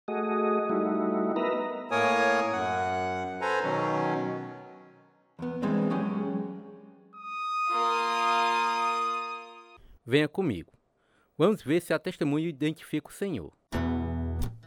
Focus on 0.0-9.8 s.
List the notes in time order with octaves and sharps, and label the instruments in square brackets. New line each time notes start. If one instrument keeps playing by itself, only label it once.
[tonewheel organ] A3 F#4 G#4 D#5
G3 A3 D#4 E4 F#4
B3 A#4 B4 D#5 E5 A#5
[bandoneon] A2 A#3 A#4 C#5 G#5 D#6
F#2 F#5
A4 B4 C5 G#5 A#5
B2 D#3 F#3 C#4
[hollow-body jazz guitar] E2 B3
E3 G3 G#3 B3 C4 D4
F#3 G#3 C#4 G4 G#4
[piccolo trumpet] D#6
[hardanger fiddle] A#3 F4